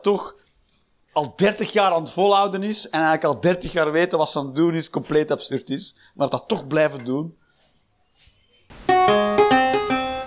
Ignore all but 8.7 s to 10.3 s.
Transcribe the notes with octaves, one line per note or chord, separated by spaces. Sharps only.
F#4
G#3
G#4
C4
G#4
C4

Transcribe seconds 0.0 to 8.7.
toch al 30 jaar aan het volhouden is en eigenlijk al 30 jaar weten wat ze aan het doen is, compleet absurd is, maar dat toch blijven doen.